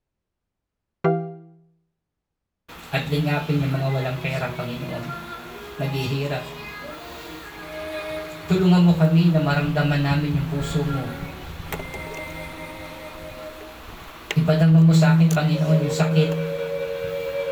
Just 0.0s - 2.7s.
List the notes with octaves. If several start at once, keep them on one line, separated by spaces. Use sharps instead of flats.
E3 G4 F5